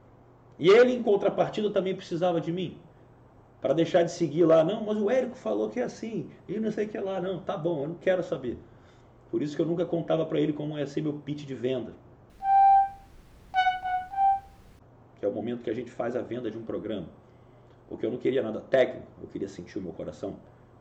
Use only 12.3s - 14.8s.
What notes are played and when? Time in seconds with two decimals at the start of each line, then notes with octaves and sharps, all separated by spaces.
12.43 G5
13.55 F#5
13.83 F#5
14.12 G5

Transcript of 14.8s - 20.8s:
que é o momento que a gente faz a venda de um programa. Porque eu não queria nada técnico, eu queria sentir o meu coração.